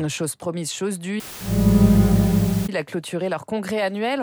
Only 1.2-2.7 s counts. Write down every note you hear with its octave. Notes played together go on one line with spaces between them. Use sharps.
A1 G#2 F3 G3 G#3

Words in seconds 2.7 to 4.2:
Il a clôturé leur congrès annuel.